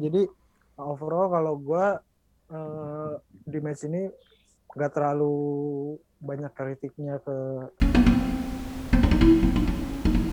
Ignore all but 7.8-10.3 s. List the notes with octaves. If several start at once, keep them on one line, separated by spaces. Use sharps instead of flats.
C#4
B3
C4
C4
C#4
D#4
E4
C4
D4
C#4
D#4
E4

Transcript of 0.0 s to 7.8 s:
Jadi overall kalau gua eh, di match ini nggak terlalu banyak kritiknya ke